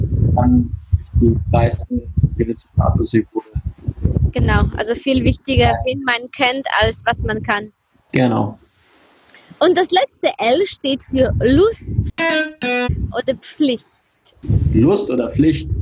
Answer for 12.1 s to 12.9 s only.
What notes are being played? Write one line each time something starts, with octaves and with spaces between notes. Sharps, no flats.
E4
D#4
B3